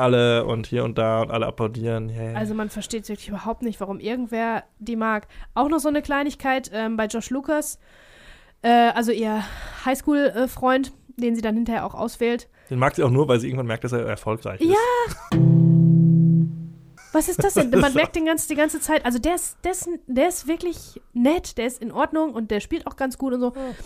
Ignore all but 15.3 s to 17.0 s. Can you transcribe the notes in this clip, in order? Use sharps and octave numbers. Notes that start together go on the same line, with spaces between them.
C3 E3